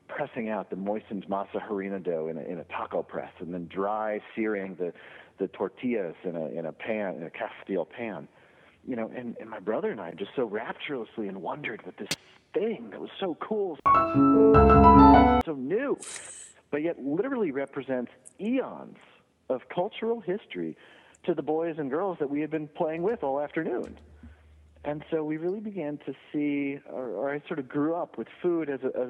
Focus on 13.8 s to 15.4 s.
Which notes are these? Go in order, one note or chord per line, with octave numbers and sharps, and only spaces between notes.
C#6
E4 E6
C#3
A3
C#2 E6
C#2 E6
B5
C#3
A5
B3 F#5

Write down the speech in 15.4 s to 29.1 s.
so new but yet literally represents eons of cultural history to the boys and girls that we had been playing with all afternoon and so we really began to see, or, or I sort of grew up with food as a, as